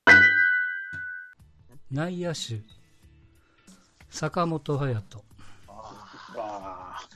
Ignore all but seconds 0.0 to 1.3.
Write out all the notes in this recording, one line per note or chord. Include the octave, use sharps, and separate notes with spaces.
F#6 G6 B6